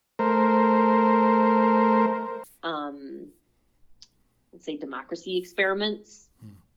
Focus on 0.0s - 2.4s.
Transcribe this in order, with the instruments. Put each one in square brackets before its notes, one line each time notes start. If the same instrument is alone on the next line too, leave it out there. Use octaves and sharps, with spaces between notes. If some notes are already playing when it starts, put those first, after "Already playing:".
[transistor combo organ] A3 A#4 C5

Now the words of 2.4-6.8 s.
um, let's say, democracy experiments hmm.